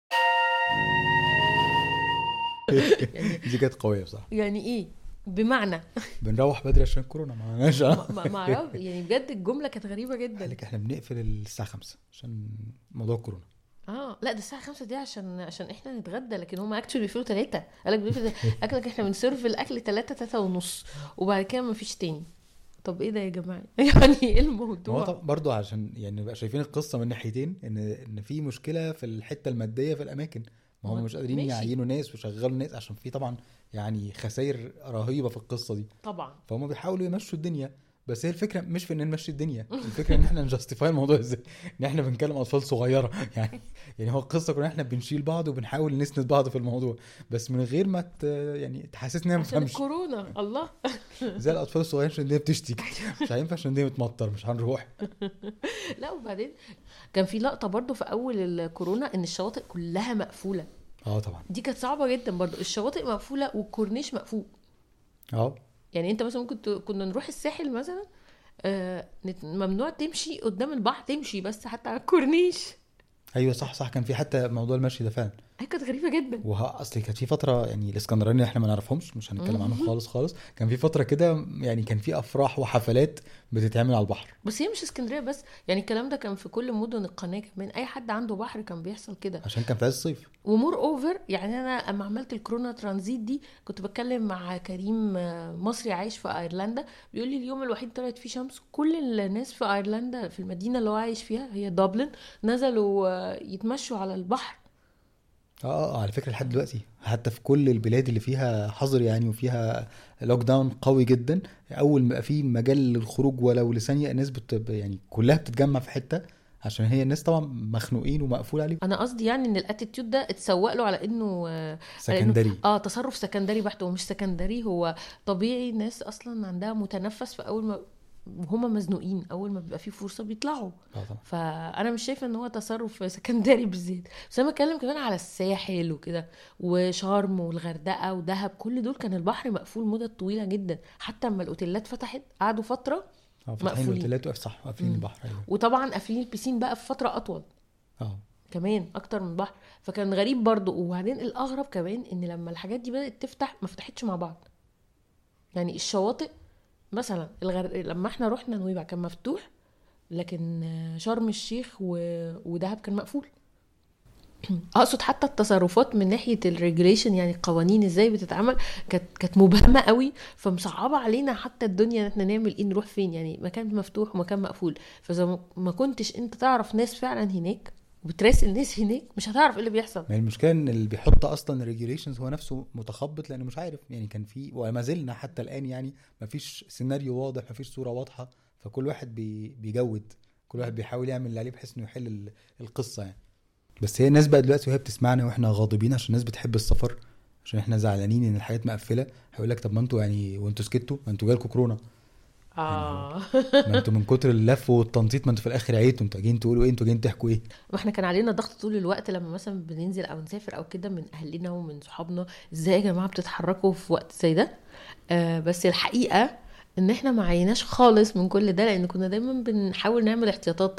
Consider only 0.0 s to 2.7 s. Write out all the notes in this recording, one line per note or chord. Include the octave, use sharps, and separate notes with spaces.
C5 F5 A#5 A#6
G#1 C#2